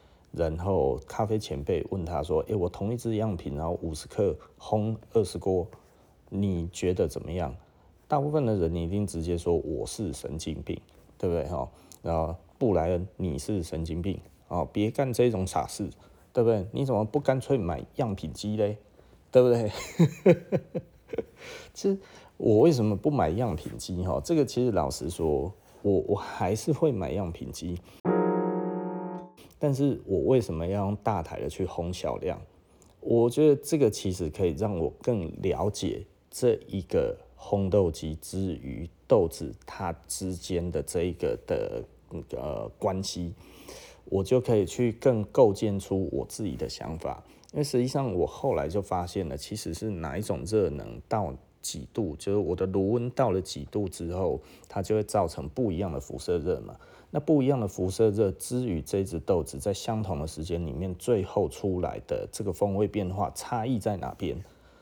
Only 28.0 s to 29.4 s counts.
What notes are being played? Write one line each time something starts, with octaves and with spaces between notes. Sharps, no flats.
F3 F#3 D#4 G#4 A#4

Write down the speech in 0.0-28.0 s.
然后咖啡前辈问他说：“诶，我同一支样品，然后五十克烘二十锅。”你觉得怎么样？大部分的人你一定直接说我是神经病，对不对哈？然后布莱恩你是神经病哦，别干这种傻事，对不对？你怎么不干脆买样品机嘞？对不对？其实我为什么不买样品机哈？这个其实老实说，我我还是会买样品机，